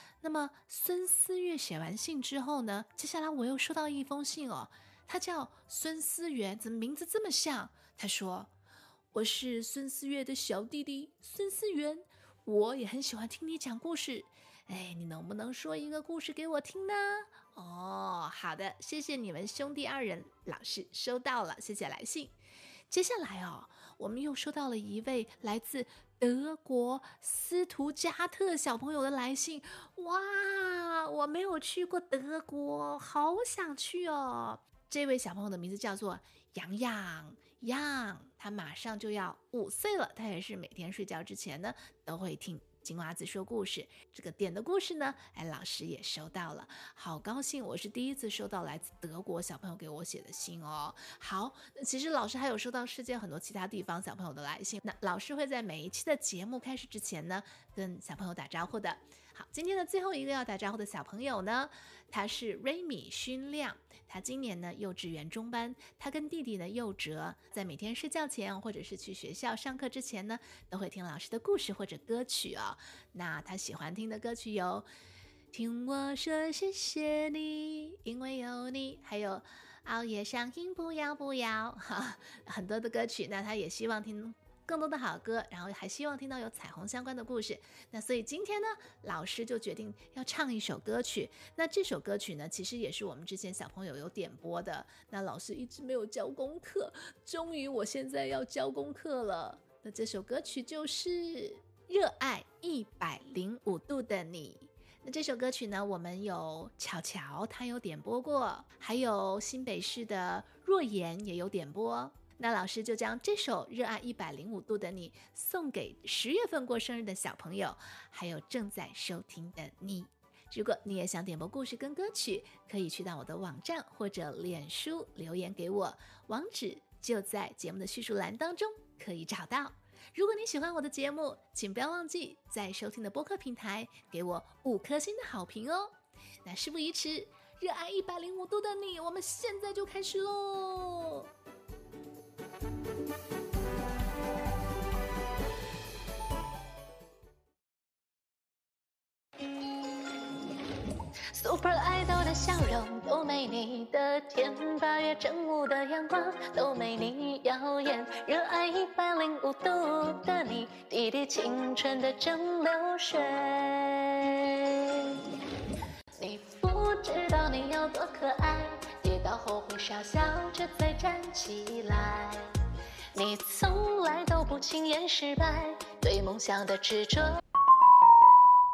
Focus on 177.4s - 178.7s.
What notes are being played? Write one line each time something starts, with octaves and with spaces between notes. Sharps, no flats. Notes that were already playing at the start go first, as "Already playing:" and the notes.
C#6
C6
B5
A#5
B5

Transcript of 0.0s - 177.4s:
那么孙思月写完信之后呢？接下来我又收到一封信哦，他叫孙思源，怎么名字这么像？他说：“我是孙思月的小弟弟孙思源。”我也很喜欢听你讲故事，哎，你能不能说一个故事给我听呢？哦，好的，谢谢你们兄弟二人，老师收到了，谢谢来信。接下来哦，我们又收到了一位来自德国斯图加特小朋友的来信，哇，我没有去过德国，好想去哦。这位小朋友的名字叫做洋洋洋，他马上就要五岁了。他也是每天睡觉之前呢，都会听。金娃子说故事，这个点的故事呢，哎，老师也收到了，好高兴！我是第一次收到来自德国小朋友给我写的信哦。好，那其实老师还有收到世界很多其他地方小朋友的来信，那老师会在每一期的节目开始之前呢，跟小朋友打招呼的。好，今天的最后一个要打招呼的小朋友呢，他是瑞米勋亮，他今年呢幼稚园中班，他跟弟弟呢幼哲，在每天睡觉前或者是去学校上课之前呢，都会听老师的故事或者歌曲哦。那他喜欢听的歌曲有《听我说谢谢你》，因为有你，还有熬夜上瘾不要不要，哈， 很多的歌曲。那他也希望听更多的好歌，然后还希望听到有彩虹相关的故事。那所以今天呢，老师就决定要唱一首歌曲。那这首歌曲呢，其实也是我们之前小朋友有点播的。那老师一直没有交功课，终于我现在要交功课了。那这首歌曲就是。热爱一百零五度的你，那这首歌曲呢？我们有巧巧，他有点播过，还有新北市的若言也有点播。那老师就将这首《热爱一百零五度的你》送给十月份过生日的小朋友，还有正在收听的你。如果你也想点播故事跟歌曲，可以去到我的网站或者脸书留言给我，网址就在节目的叙述栏当中可以找到。如果你喜欢我的节目，请不要忘记在收听的播客平台给我五颗星的好评哦。那事不宜迟，热爱一百零五度的你，我们现在就开始喽。没你的甜，八月正午的阳光都没你耀眼，热爱一百零五度的你，滴滴青春的蒸馏水。你不知道你有多可爱，跌倒后会傻笑着再站起来。你从来都不轻言失败，对梦想的执着